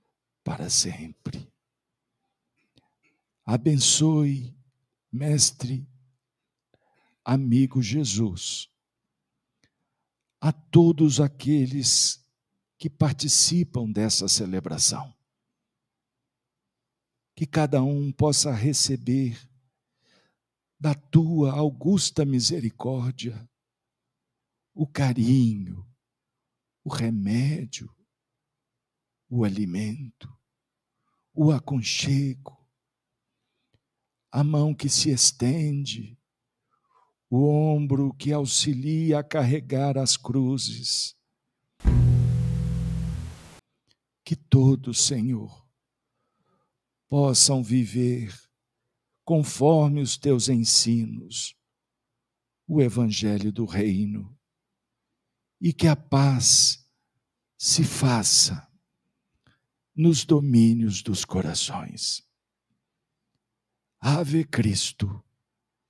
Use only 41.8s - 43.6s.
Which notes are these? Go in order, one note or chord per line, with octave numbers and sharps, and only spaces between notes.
B1 E2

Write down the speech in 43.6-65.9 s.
Que todos, Senhor, possam viver conforme os teus ensinos, o Evangelho do Reino, e que a paz se faça nos domínios dos corações. Ave Cristo.